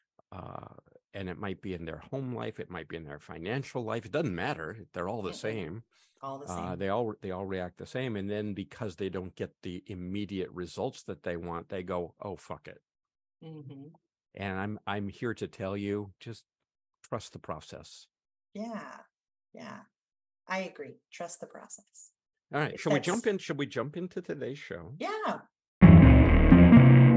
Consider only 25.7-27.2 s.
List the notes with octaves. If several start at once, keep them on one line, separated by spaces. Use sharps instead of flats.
E2 G2 E3 F#3
C#2 A#2 C4
D#1
E2 F3 C4
C3 A#3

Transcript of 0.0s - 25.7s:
uh and it might be in their home life it might be in their financial life it doesn't matter they're all the same All the same. uh, they all they all react the same and then because they don't get the immediate results that they want they go oh fuck it Mhm. and i'm i'm here to tell you just trust the process Yeah. Yeah. I agree. Trust the process. all right If should we jump in should we jump into today's show Yeah.